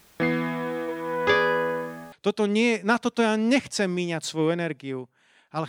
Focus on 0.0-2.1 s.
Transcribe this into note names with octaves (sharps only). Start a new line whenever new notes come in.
E3 B3 C7
B4
G#4 D5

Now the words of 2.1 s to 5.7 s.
Toto nie, na toto ja nechcem míňať svoju energiu, ale